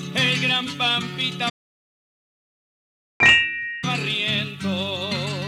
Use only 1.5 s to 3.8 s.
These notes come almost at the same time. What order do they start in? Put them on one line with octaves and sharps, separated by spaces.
D7 A#6 E7 F7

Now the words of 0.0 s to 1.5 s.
el gran Pampita